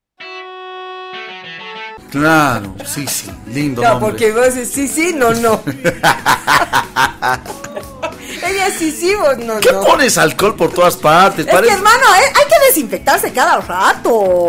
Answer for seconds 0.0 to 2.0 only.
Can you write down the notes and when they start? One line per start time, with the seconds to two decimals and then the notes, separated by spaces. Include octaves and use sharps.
0.21 E4 F#4
1.14 A3
1.29 F#3
1.44 E3
1.59 F#3 A4
1.75 A3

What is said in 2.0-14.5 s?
Claro, Sisi. Lindo nombre. porque vos dices Sisi, no, no. Ella es Sisi, vos no, ¿Qué no. pones alcohol por todas partes? Es que hermano, eh, hay que desinfectarse cada rato.